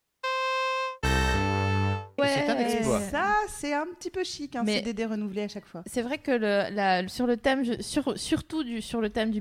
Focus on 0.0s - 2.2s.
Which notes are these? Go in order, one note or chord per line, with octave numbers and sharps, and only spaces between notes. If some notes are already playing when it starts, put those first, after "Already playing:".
C5
C2 A4 G6 A#6
G2